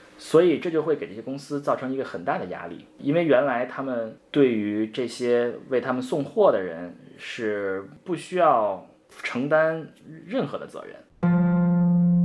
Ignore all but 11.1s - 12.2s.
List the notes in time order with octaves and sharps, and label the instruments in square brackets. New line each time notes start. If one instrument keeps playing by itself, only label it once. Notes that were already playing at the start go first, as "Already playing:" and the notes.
[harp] F3